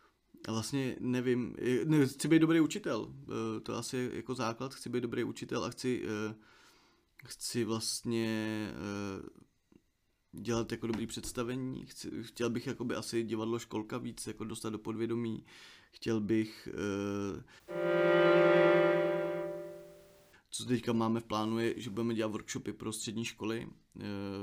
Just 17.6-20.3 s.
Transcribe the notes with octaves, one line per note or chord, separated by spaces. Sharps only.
E3 F3 G3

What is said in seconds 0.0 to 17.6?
vlastně nevím, ne, chci být dobrý učitel, to asi je jako základ, chci být dobrý učitel a chci chci vlastně uh, dělat jako dobrý představení, chci, chtěl bych jakoby asi divadlo školka víc jako dostat do podvědomí, chtěl bych, uh,